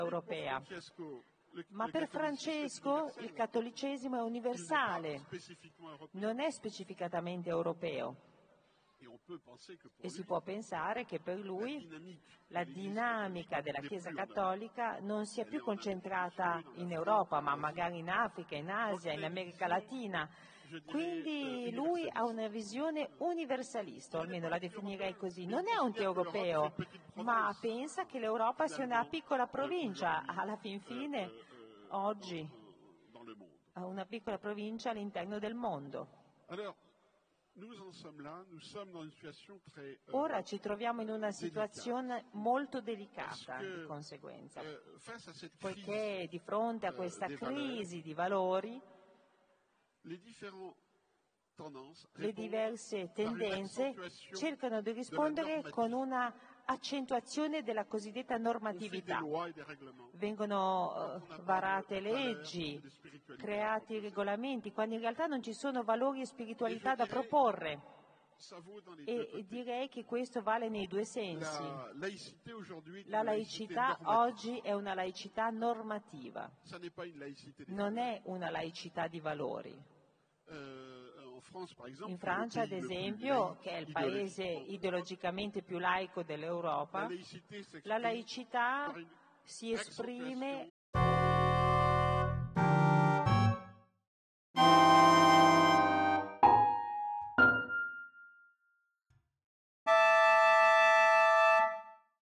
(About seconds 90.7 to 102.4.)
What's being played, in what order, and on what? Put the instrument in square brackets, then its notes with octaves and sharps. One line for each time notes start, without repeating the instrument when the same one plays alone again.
[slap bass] E1 [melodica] F#4 C5 D5
[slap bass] D3 D#3 F3 [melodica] D4 G4 A#4
[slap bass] G#2 F#3 A#3 [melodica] C#5 G5 E6
[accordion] G2 D#4 G5 [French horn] E3 [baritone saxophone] C4 [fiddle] C6
[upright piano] G#5 A#5
F6
[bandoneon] E5 A5 D6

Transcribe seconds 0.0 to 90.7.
europea. Ma per Francesco il cattolicesimo è universale, non è specificatamente europeo e si può pensare che per lui la dinamica della Chiesa cattolica non sia più concentrata in Europa, ma magari in Africa, in Asia, in America Latina. Quindi lui ha una visione universalista, o almeno la definirei così. Non è anti-europeo, ma pensa che l'Europa sia una piccola provincia, alla fin fine, oggi, una piccola provincia all'interno del mondo. Ora ci troviamo in una situazione molto delicata di conseguenza. euh, poiché di fronte a eh, questa crisi di valori, le diverse tendenze cercano di rispondere con una accentuazione della cosiddetta normatività. Vengono eh, varate leggi, creati regolamenti, quando in realtà non ci sono valori e spiritualità da proporre. E direi che questo vale nei due sensi. La laicità oggi è una laicità normativa, non è una laicità di valori. Euh, In Francia, ad esempio, che è il paese ideologicamente più laico la dell'Europa, la laicità si esprime